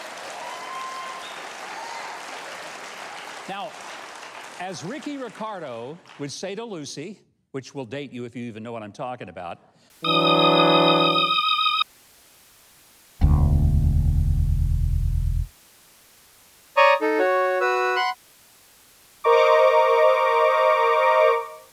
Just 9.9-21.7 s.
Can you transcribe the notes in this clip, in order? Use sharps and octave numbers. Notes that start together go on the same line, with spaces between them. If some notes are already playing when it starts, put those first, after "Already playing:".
E3 F#3 D4 D#6
E1 D2
C#5 D5 A#5 C#6 D#6
D#4 A4
F#4 C#5
F#4 B4 E6
F#5 B5 C6 F#6
A#4 C5 D#5 A#5 C#6 D6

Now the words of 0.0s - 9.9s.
Now, as Ricky Ricardo would say to Lucy, which will date you if you even know what I'm talking about,